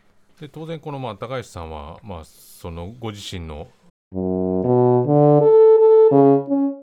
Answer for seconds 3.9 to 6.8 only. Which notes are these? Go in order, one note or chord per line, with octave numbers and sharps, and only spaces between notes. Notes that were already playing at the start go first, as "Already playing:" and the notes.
F#2
B2
D3
A4
A4
C#3
C#4